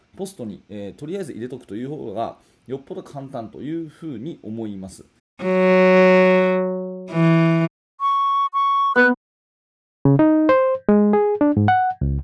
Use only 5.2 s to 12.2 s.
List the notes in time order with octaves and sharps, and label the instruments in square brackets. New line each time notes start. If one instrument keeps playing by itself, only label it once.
[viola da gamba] F#3
E3
[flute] C#6
C#6
[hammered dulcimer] B3 [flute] F#6
[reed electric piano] C#3
D#4
C5
G#3
G#4
D4
G#2
F#5
C#2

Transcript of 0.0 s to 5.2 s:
ポストに、えー、とりあえず入れとくという方がよっぽど簡単というふうに思います。